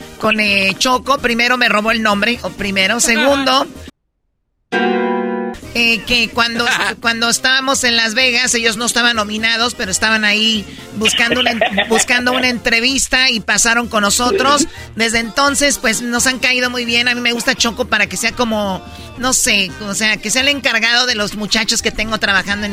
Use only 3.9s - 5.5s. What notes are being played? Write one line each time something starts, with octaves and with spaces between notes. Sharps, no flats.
G3 A#3 B3 F4 F#4 B4